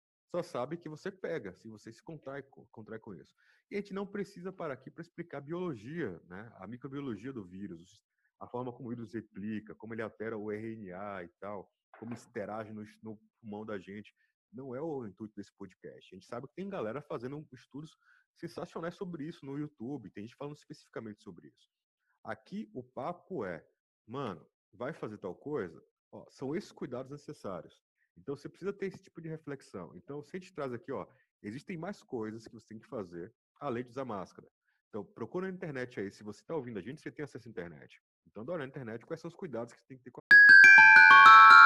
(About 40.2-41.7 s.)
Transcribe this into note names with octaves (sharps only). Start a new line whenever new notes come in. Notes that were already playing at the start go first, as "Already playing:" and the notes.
G#6
G6
D7
A5
F#6
C#6
E6
F6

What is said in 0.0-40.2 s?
Só sabe que você pega, se você se contrai, contrai com isso. E a gente não precisa parar aqui para explicar a biologia, né? a microbiologia do vírus, a forma como o vírus replica, como ele altera o RNA e tal, como interage no, no pulmão da gente. Não é o intuito desse podcast. A gente sabe que tem galera fazendo estudos sensacionais sobre isso no YouTube, tem gente falando especificamente sobre isso. Aqui o papo é, mano, vai fazer tal coisa? Ó, são esses cuidados necessários. Então você precisa ter esse tipo de reflexão. Então, se a gente traz aqui, ó, existem mais coisas que você tem que fazer além de usar máscara. Então, procura na internet aí. Se você está ouvindo a gente, você tem acesso à internet. Então, dá uma na internet quais são os cuidados que você tem que ter com